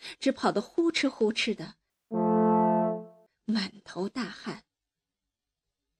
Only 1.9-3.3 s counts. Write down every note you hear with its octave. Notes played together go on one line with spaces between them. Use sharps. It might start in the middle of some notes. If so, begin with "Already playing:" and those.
F3 A3